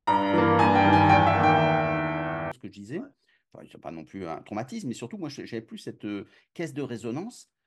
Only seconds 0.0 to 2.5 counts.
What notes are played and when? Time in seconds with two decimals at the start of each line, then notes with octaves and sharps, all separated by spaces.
0.07 G2 A#5
0.33 E3 A#3
0.59 G2 G#5
0.75 G5
0.84 D#3 G3
0.93 G#5
1.09 E2 G5
1.26 E5
1.35 A#3
1.40 D#3 G5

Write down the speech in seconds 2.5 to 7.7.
ce que je disais. ouais, Enfin, pas non plus un traumatisme, mais surtout, moi, je n'avais plus cette caisse de résonance.